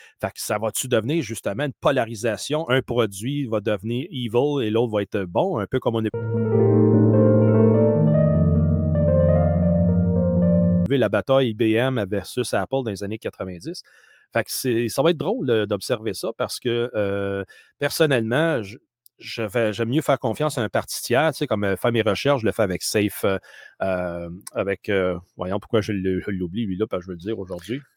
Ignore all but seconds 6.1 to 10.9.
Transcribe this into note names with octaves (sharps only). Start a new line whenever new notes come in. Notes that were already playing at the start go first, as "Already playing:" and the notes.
A2 A#4
A3 A#4
A4
A2 G4
F4
D#4
A3
A2 D4
A3 C5
A#4
A2
A#4
A4
A3
A#3 D5
D#3
D5
F2 D#5
F2
A#3
D#3
F2 D5
C5
F2 D5
D#5
A#3 F5
F3
D5
G2
A#4
G2
A#3 C5
F3
D5
G2